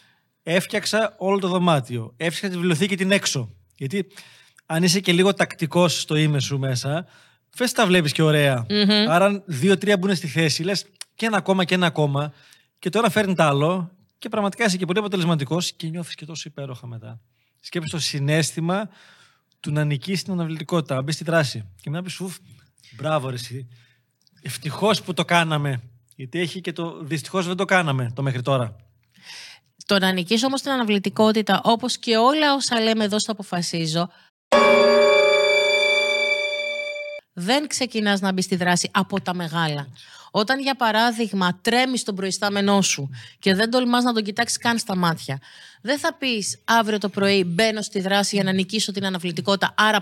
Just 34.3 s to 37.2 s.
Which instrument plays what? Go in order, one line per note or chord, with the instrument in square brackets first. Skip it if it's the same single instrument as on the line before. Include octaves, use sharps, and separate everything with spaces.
[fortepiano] D#2 G#3 [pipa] C#5 [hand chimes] D5 [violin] D6 D7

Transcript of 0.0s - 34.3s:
Έφτιαξα όλο το δωμάτιο. Έφτιαξα τη βιβλιοθήκη την έξω. Γιατί αν είσαι και λίγο τακτικός στο ime σου μέσα, φες τα βλέπεις και ωραία. Mm-hmm. Άρα, δύο-τρία μπουν στη θέση, λες και ένα ακόμα και ένα ακόμα. Και τώρα φέρνει το άλλο και πραγματικά είσαι και πολύ αποτελεσματικός και νιώθεις και τόσο υπέροχα μετά. Σκέψτε το συνέστημα του να νικήσεις την αναβλητικότητα, να μπεις στη δράση. Και να πεις σου, μπράβο, ρε, εσύ. Ευτυχώς που το κάναμε. Γιατί έχει και το. Δυστυχώς δεν το κάναμε το μέχρι τώρα. Το να νικήσω όμως την αναβλητικότητα, όπως και όλα όσα λέμε εδώ στο αποφασίζω,